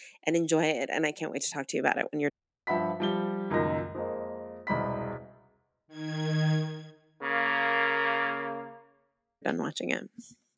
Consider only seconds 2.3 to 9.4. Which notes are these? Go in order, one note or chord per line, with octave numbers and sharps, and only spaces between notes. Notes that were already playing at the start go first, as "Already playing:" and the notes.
G2 F3 E5 F#5 B5 B6
F3 G3 G7
C#2 F#2 A#2 D#3 D#4 A#6
F2 G#3 A#3
E1 C2 G#3 B5 B6
D#3 G#6
C#3 A#3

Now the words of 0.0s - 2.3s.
and enjoy it and i can't wait to talk to you about it when you're